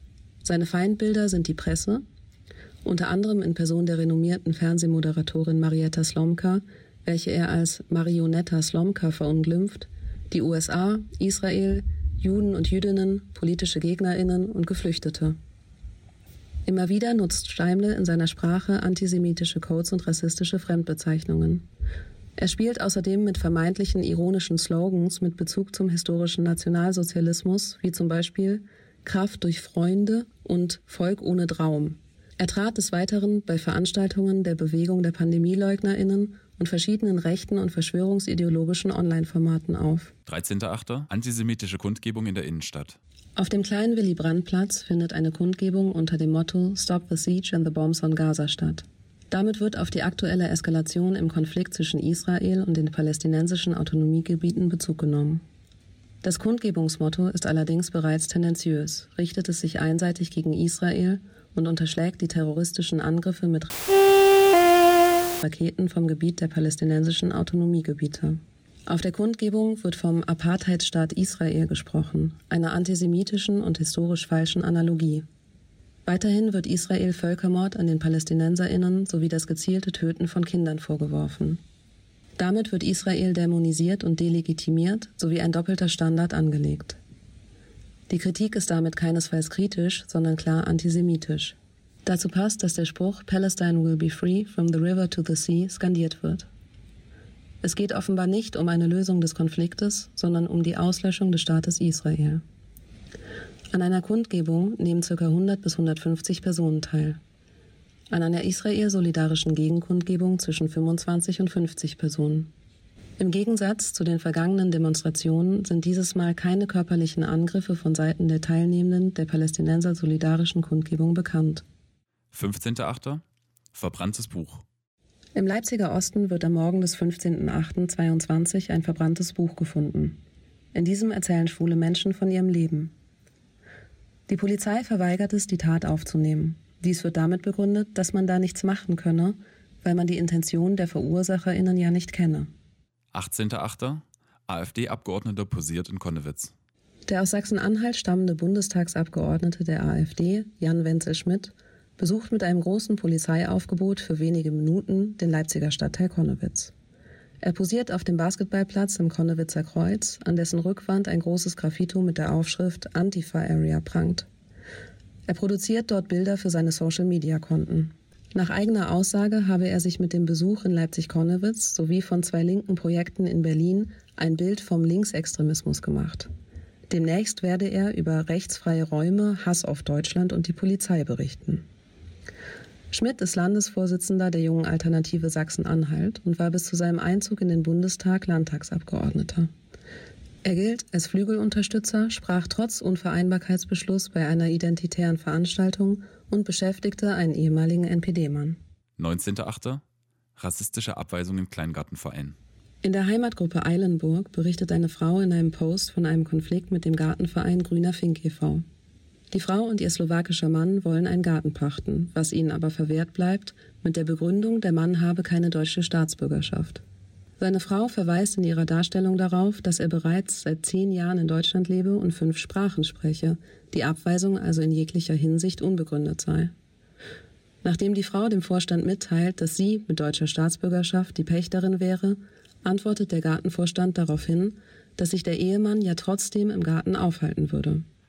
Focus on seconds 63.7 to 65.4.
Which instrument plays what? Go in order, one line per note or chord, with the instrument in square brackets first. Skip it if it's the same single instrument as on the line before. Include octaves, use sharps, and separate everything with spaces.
[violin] G4
F4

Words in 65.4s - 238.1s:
Raketen vom Gebiet der palästinensischen Autonomiegebiete. Auf der Kundgebung wird vom Apartheidsstaat Israel gesprochen, einer antisemitischen und historisch falschen Analogie. Weiterhin wird Israel Völkermord an den Palästinenserinnen sowie das gezielte Töten von Kindern vorgeworfen. Damit wird Israel dämonisiert und delegitimiert sowie ein doppelter Standard angelegt. Die Kritik ist damit keinesfalls kritisch, sondern klar antisemitisch. Dazu passt, dass der Spruch Palestine will be free from the river to the sea skandiert wird. Es geht offenbar nicht um eine Lösung des Konfliktes, sondern um die Auslöschung des Staates Israel. An einer Kundgebung nehmen ca. 100 bis 150 Personen teil. An einer israel-solidarischen Gegenkundgebung zwischen 25 und 50 Personen. Im Gegensatz zu den vergangenen Demonstrationen sind dieses Mal keine körperlichen Angriffe von Seiten der Teilnehmenden der Palästinenser solidarischen Kundgebung bekannt. 15.8. Verbranntes Buch. Im Leipziger Osten wird am Morgen des 15.08.22 ein verbranntes Buch gefunden. In diesem erzählen schwule Menschen von ihrem Leben. Die Polizei verweigert es, die Tat aufzunehmen. Dies wird damit begründet, dass man da nichts machen könne, weil man die Intention der VerursacherInnen ja nicht kenne. 18.8. AfD-Abgeordneter posiert in Konnewitz. Der aus Sachsen-Anhalt stammende Bundestagsabgeordnete der AfD, Jan Wenzel Schmidt, besucht mit einem großen Polizeiaufgebot für wenige Minuten den Leipziger Stadtteil Konnewitz. Er posiert auf dem Basketballplatz im Konnewitzer Kreuz, an dessen Rückwand ein großes Graffito mit der Aufschrift Antifa Area prangt. Er produziert dort Bilder für seine Social-Media-Konten. Nach eigener Aussage habe er sich mit dem Besuch in Leipzig-Konnewitz sowie von zwei linken Projekten in Berlin ein Bild vom Linksextremismus gemacht. Demnächst werde er über rechtsfreie Räume, Hass auf Deutschland und die Polizei berichten. Schmidt ist Landesvorsitzender der Jungen Alternative Sachsen-Anhalt und war bis zu seinem Einzug in den Bundestag Landtagsabgeordneter. Er gilt als Flügelunterstützer, sprach trotz Unvereinbarkeitsbeschluss bei einer identitären Veranstaltung und beschäftigte einen ehemaligen NPD-Mann. 19.8. Rassistische Abweisung im Kleingartenverein. In der Heimatgruppe Eilenburg berichtet eine Frau in einem Post von einem Konflikt mit dem Gartenverein Grüner Fink e.V. Die Frau und ihr slowakischer Mann wollen einen Garten pachten, was ihnen aber verwehrt bleibt, mit der Begründung, der Mann habe keine deutsche Staatsbürgerschaft. Seine Frau verweist in ihrer Darstellung darauf, dass er bereits seit zehn Jahren in Deutschland lebe und fünf Sprachen spreche, die Abweisung also in jeglicher Hinsicht unbegründet sei. Nachdem die Frau dem Vorstand mitteilt, dass sie mit deutscher Staatsbürgerschaft die Pächterin wäre, antwortet der Gartenvorstand darauf hin, dass sich der Ehemann ja trotzdem im Garten aufhalten würde.